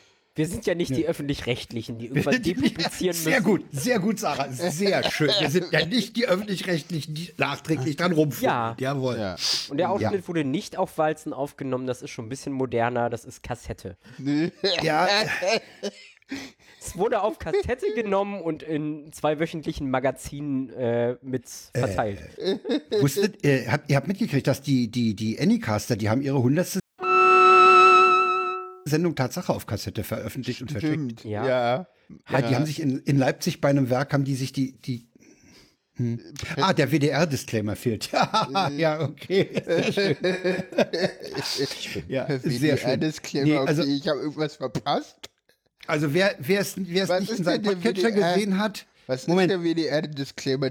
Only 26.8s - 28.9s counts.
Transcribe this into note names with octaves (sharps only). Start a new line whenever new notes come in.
F#4 E6